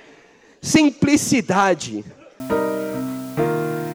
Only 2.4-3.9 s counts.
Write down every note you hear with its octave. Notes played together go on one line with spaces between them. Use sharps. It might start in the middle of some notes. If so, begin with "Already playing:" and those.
Already playing: C3
G3 D#4 A#4
C3
D#3 A#3 F4 A#4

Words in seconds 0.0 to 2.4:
Simplicidade,